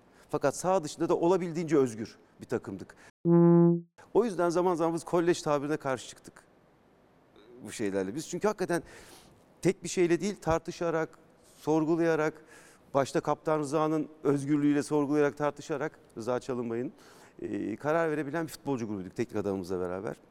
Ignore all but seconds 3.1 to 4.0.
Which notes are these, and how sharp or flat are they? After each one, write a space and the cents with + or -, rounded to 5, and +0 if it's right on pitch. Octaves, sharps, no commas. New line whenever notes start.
F3 -40